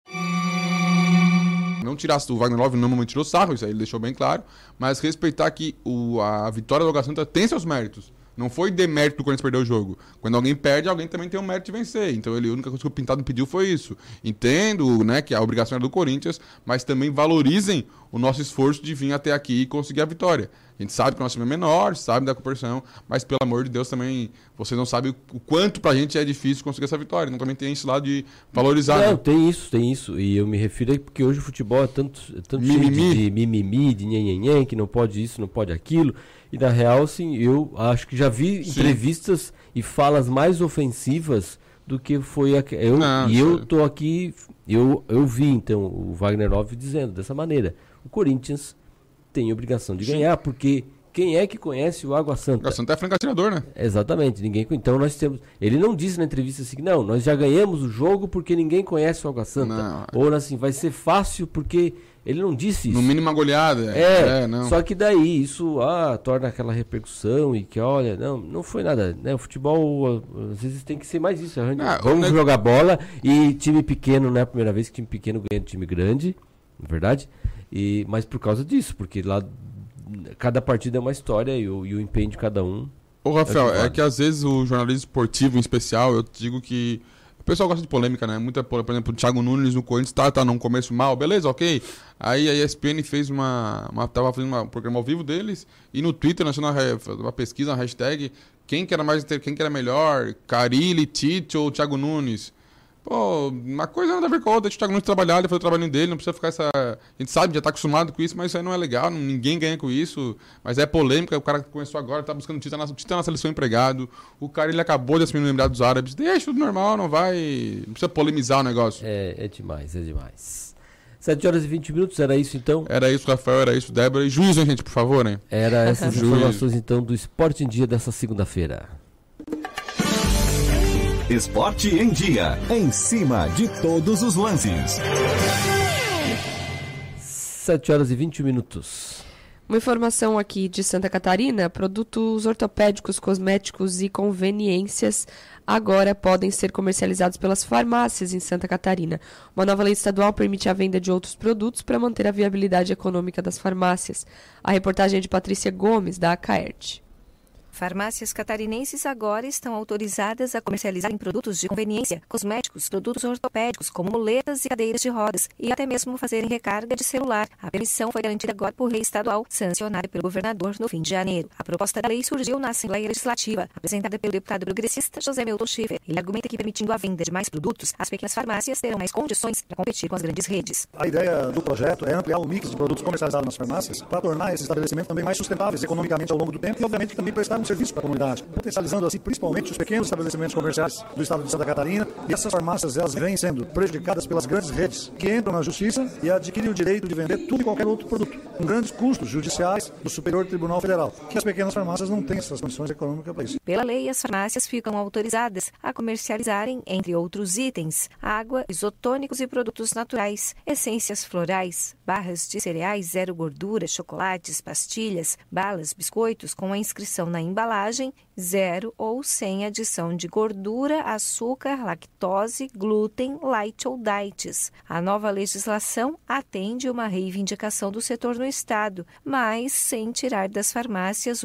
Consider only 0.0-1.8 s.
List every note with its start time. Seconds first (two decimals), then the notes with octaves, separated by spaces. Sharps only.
0.10 F3 F#3 F#4 D6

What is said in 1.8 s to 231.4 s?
Não tirasse o Wagner Love, no momento tirou sarro, isso aí ele deixou bem claro, mas respeitar que o, a vitória do Água Santa tem seus méritos. Não foi demérito do Corinthians perder o jogo. Quando alguém perde, alguém também tem o mérito de vencer. Então ele, a única coisa que o Pintado pediu foi isso. Entendo né, que a obrigação era do Corinthians, mas também valorizem o nosso esforço de vir até aqui e conseguir a vitória. A gente sabe que o nosso time é menor, sabe da proporção, mas pelo amor de Deus também, vocês não sabem o quanto pra gente é difícil conseguir essa vitória. Então também tem esse lado de valorizar. Não, né? tem isso, tem isso. E eu me refiro aí porque hoje o futebol é tanto, é tanto mimimi. de, mimimi, de nhenhenhen, que não pode isso, não pode aquilo. E na real, sim, eu acho que já vi sim. entrevistas e falas mais ofensivas do que foi a, eu não, e eu tô aqui eu eu vi então o Wagner Love dizendo dessa maneira o Corinthians tem obrigação de ganhar, porque quem é que conhece o Água Santa? Água Santa é franco atirador, né? Exatamente, ninguém. Então nós temos. Ele não disse na entrevista assim, não, nós já ganhamos o jogo porque ninguém conhece o Água Santa. Não. Ou assim, vai ser fácil porque ele não disse isso. No mínimo uma goleada. É, é não. só que daí isso ah, torna aquela repercussão e que, olha, não, não foi nada. Né? O futebol às vezes tem que ser mais isso. Ah, vamos jogar bola e time pequeno, não é a primeira vez que time pequeno ganha de time grande, na é verdade. E, mas por causa disso, porque lá cada partida é uma história e o, e o empenho de cada um. Ô, Rafael, é que, é que às vezes o jornalismo esportivo em especial, eu digo que. O pessoal gosta de polêmica, né? Muita, por exemplo, o Thiago Nunes no Corinthians tá, tá num começo mal, beleza, ok. Aí a ESPN fez uma, uma. tava fazendo um programa ao vivo deles e no Twitter lançando uma, uma pesquisa, uma hashtag. Quem que era mais quem que era melhor? Carilli, Tite ou Thiago Nunes? Pô, uma coisa nada a ver com a outra. Deixa o Thiago Nunes trabalhar, ele foi o trabalho dele, não precisa ficar essa. A gente sabe, já tá acostumado com isso, mas isso aí não é legal, ninguém ganha com isso. Mas é polêmica, o cara que começou agora, tá buscando título na, título na seleção empregado. O cara ele acabou de assumir no Emirados Árabes. Deixa tudo normal, não vai. Não precisa polemizar o negócio. É, é demais, é demais. 7 horas e 20 minutos, era isso então? Era isso, Rafael, era isso, Débora. E juízo, hein, gente, por favor, né? Era essas informações então do Esporte em Dia dessa segunda-feira. Esporte em Dia. Em cima de todos os lances. 7 horas e 21 minutos. Uma informação aqui de Santa Catarina: produtos ortopédicos, cosméticos e conveniências agora podem ser comercializados pelas farmácias em Santa Catarina. Uma nova lei estadual permite a venda de outros produtos para manter a viabilidade econômica das farmácias. A reportagem é de Patrícia Gomes, da Acaerte. Farmácias catarinenses agora estão autorizadas a comercializarem produtos de conveniência, cosméticos, produtos ortopédicos, como muletas e cadeiras de rodas, e até mesmo fazerem recarga de celular. A permissão foi garantida agora por lei estadual, sancionada pelo governador no fim de janeiro. A proposta da lei surgiu na Assembleia Legislativa, apresentada pelo deputado progressista José Milton Schiffer. Ele argumenta que, permitindo a venda de mais produtos, as pequenas farmácias terão mais condições para competir com as grandes redes. A ideia do projeto é ampliar o mix de produtos comercializados nas farmácias para tornar esses estabelecimentos também mais sustentáveis economicamente ao longo do tempo e, obviamente, também prestar um serviço para a comunidade, potencializando assim principalmente os pequenos estabelecimentos comerciais do estado de Santa Catarina. E essas farmácias elas vêm sendo prejudicadas pelas grandes redes que entram na justiça e adquirem o direito de vender tudo e qualquer outro produto, com grandes custos judiciais do Superior Tribunal Federal, que as pequenas farmácias não têm essas condições econômicas para isso. Pela lei, as farmácias ficam autorizadas a comercializarem, entre outros itens, água, isotônicos e produtos naturais, essências florais, barras de cereais zero gordura, chocolates, pastilhas, balas, biscoitos com a inscrição na embalagem zero ou sem adição de gordura, açúcar, lactose, glúten, light ou diets. A nova legislação atende uma reivindicação do setor no Estado, mas sem tirar das farmácias